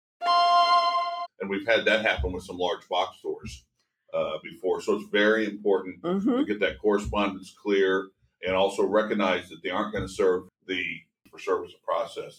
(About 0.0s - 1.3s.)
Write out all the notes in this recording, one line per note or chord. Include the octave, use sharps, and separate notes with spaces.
F5 C6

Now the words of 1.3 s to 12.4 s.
And we've had that happen with some large box stores uh, before. So it's very important hmm to get that correspondence clear and also recognize that they aren't going to serve the for service of process.